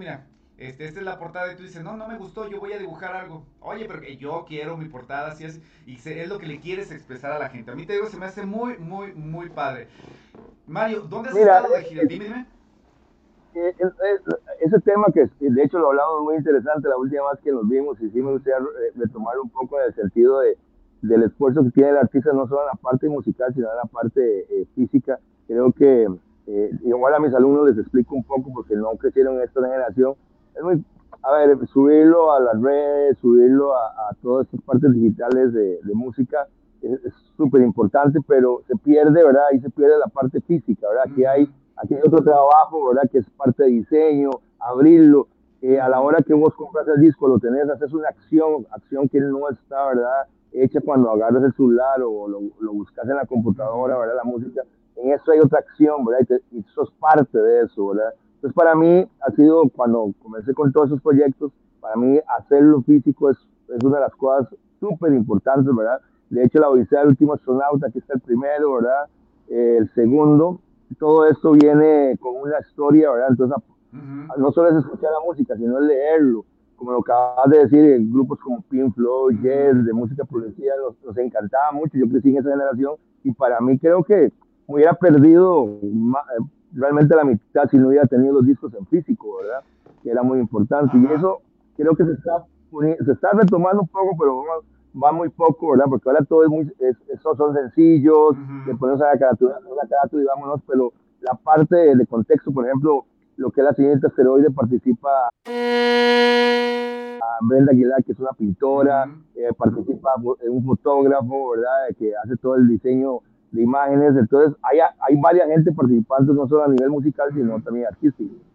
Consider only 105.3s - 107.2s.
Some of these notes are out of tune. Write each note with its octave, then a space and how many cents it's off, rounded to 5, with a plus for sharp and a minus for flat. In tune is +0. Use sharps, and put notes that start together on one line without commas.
B3 -40